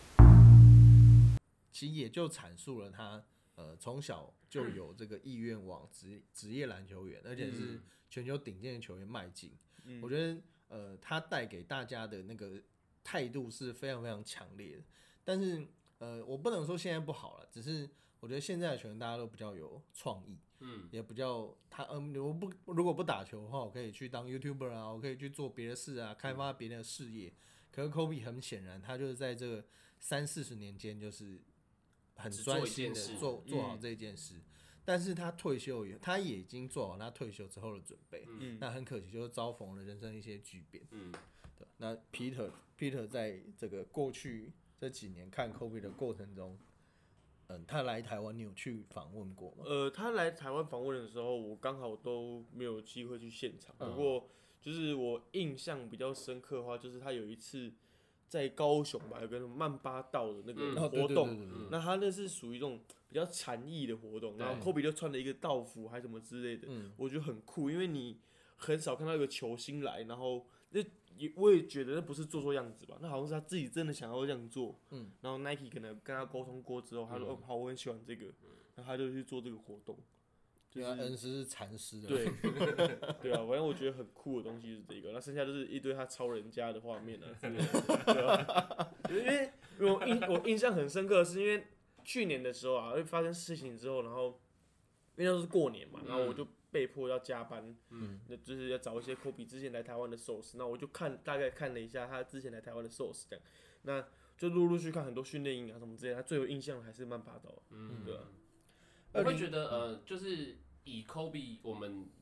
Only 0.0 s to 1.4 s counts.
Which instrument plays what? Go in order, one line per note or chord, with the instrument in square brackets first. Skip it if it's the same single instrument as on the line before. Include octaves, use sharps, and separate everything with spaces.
[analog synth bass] A#1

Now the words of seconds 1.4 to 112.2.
其实也就阐述了他呃从小就有这个意愿往职职业篮球员，而且是全球顶尖的球员迈进。嗯。我觉得呃，他带给大家的那个态度是非常非常强烈的。但是 呃，我不能说现在不好了，只是我觉得现在的球员大家都比较有创意，嗯，也比较他嗯，我不如果不打球的话，我可以去当 YouTuber 啊，我可以去做别的事啊，开发别的事业。可是 Kobe 很显然，他就是在这个 三四十年间，就是很专心的做做好这件事。但是他退休以后，他也已经做好他退休之后的准备。嗯那很可惜，就是遭逢了人生一些巨变。嗯，对，那 Peter Peter 在这个过去这几年看 COVID 的过程中，嗯，他来台湾，你有去访问过吗？呃，他来台湾访问的时候，我刚好都没有机会去现场。不过，就是我印象比较深刻的话，就是他有一次在高雄吧，有个什么曼巴道的那个活动，那他那是属于一种比较禅意的活动，然后科比就穿了一个道服还什么之类的，嗯我觉得很酷，因为你很少看到一个球星来，然后那 也我也觉得那不是做做样子吧，那好像是他自己真的想要这样做，嗯，然后 Nike 可能跟他沟通过之后，他说、哦好，我很喜欢这个，然后他就去做这个活动，就对啊，是恩师是禅师的，对，对啊，反正我觉得很酷的东西是这个，那剩下就是一堆他抄人家的画面啊之类的，对。吧？因为因为我印我印象很深刻，的是因为去年的时候啊，会发生事情之后，然后 因为那是过年嘛，然后我就被迫要加班，嗯，那就是要找一些科比之前来台湾的 source，那我就看大概看了一下他之前来台湾的 source，这样，那就陆陆续续看很多训练营啊什么之类的，他最有印象的还是曼巴岛啊，嗯，对啊，我会觉得呃，就是以 Kobe 我们